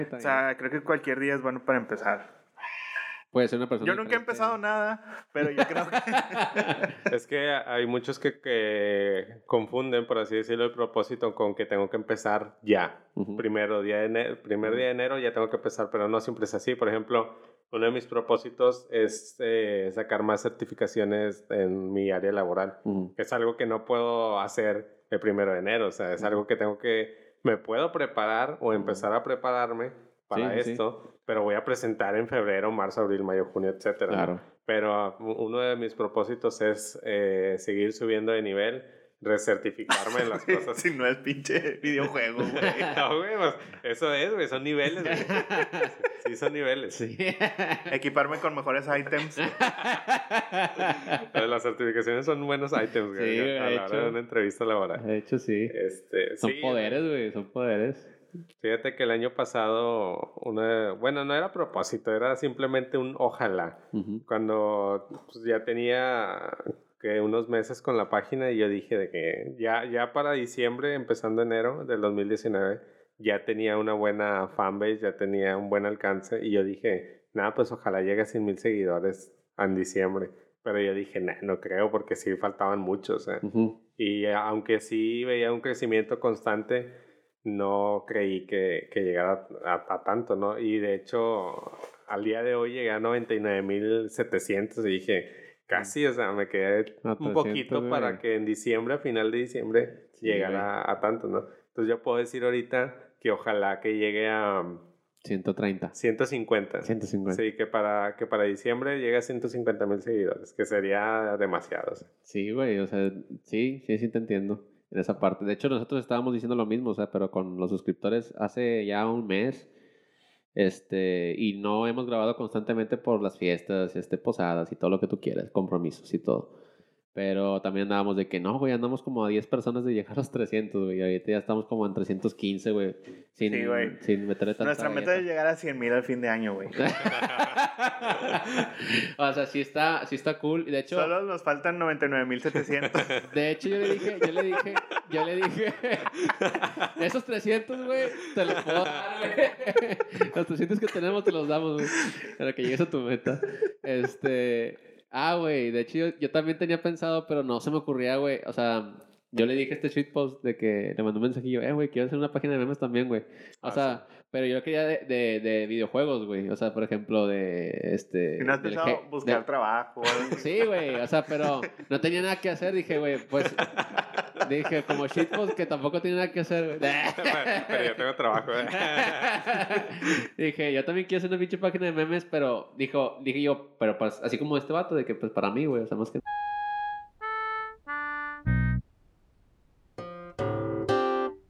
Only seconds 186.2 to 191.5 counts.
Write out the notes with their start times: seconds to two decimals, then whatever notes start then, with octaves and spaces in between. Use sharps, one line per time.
186.27 G#5
187.22 A4
187.88 D4
188.47 B1 D#4
189.98 F3
190.39 D2 A2 C3
190.89 C4 D4 F4 G4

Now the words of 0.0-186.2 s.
Está O sea, creo que cualquier día es bueno para empezar. bien. Puede ser una persona. Yo nunca he diferente. empezado nada, pero yo creo que... Es que hay muchos que, que confunden, por así decirlo, el propósito con que tengo que empezar ya. Ujú. Primero día de enero, primer día de enero ya tengo que empezar, pero no siempre es así. Por ejemplo, uno de mis propósitos es eh, sacar más certificaciones en mi área laboral. Ujú. Es algo que no puedo hacer el primero de enero, o sea, es algo que tengo que, me puedo preparar o empezar a prepararme para Sí, sí. esto, pero voy a presentar en febrero, marzo, abril, mayo, junio, etcétera. Claro. Pero uh, uno de mis propósitos es eh, seguir subiendo de nivel, recertificarme en las cosas. si no es pinche videojuego, güey. No, güey, pues, eso es, güey, son niveles, güey. Sí, son niveles. Sí. Equiparme con mejores items. Pero las certificaciones son buenos items, güey, Sí, a la hora hecho. de una entrevista laboral. De hecho, sí. Este, Son sí, poderes, güey. Son poderes. Fíjate que el año pasado, una, bueno, no era propósito, era simplemente un ojalá. Cuando pues, ya tenía que unos meses con la página y yo dije de que ya, ya para diciembre, empezando enero del 2019, ya tenía una buena fanbase, ya tenía un buen alcance y yo dije, nada, pues ojalá llegue a 100 mil seguidores en diciembre. Pero yo dije, nah, no creo porque sí faltaban muchos. ¿eh? Ujú. Y eh, aunque sí veía un crecimiento constante, no creí que, que llegara a, a tanto, ¿no? Y de hecho, al día de hoy llegué a 99.700 y dije, casi, o sea, me quedé A un 300, poquito para que en diciembre, a final de diciembre, Sí, llegara a tanto, ¿no? Entonces yo puedo decir ahorita que ojalá que llegue a um, 130. 150. 150. Sí, que para, que para diciembre llegue a 150 mil seguidores, que sería demasiado. o sea. Sí, güey, o sea, sí, sí, sí te entiendo en esa parte. De hecho, nosotros estábamos diciendo lo mismo, o sea, pero con los suscriptores hace ya un mes, este, y no hemos grabado constantemente por las fiestas, este, posadas y todo lo que tú quieras, compromisos y todo. Pero también andábamos de que no, güey, andamos como a 10 personas de llegar a los 300, güey, y ahorita ya estamos como en 315, güey, sin, Sí, güey. sin meterle tanta Nuestra meta es llegar a 100 mil al fin de año, güey. o sea, sí está, sí está cool, de hecho... Solo nos faltan 99.700. De hecho, yo le dije, yo le dije, yo le dije, esos 300, güey, te los puedo dar, güey. Los 300 que tenemos te los damos, güey, para que llegues a tu meta. Este, ah, güey, de hecho yo, yo también tenía pensado, pero no se me ocurría, güey, o sea, yo le dije a este shitpost de que le mandó un mensajillo, eh, güey, quiero hacer una página de memes también, güey. O Ah, sea, pero yo quería de, de, de videojuegos, güey, o sea, por ejemplo, de, este... No has pensado buscar trabajo. Sí, güey, o sea, pero no tenía nada que hacer, dije, güey, pues dije, como shitpost que tampoco tiene nada que hacer, güey. Pero yo tengo trabajo. ¿eh? dije, yo también quiero hacer una pinche página de memes, pero dijo, dije yo, pero pues así como este vato, de que pues para mí, güey, o sea, más que